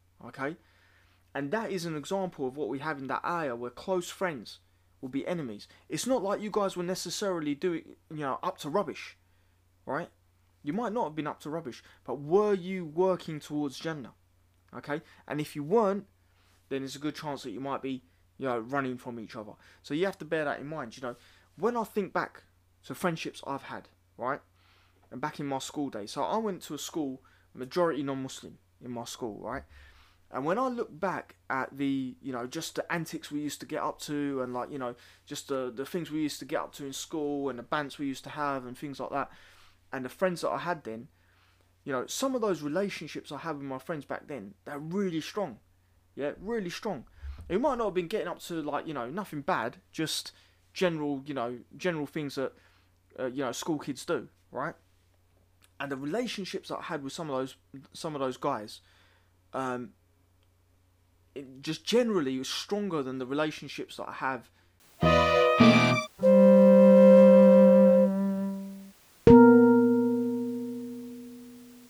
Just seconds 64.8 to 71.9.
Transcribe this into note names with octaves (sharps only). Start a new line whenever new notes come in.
E2 F4 B4 D5 D#5
B2 E3 A3 A#3 E4 D6
G3 C5
B3 A#4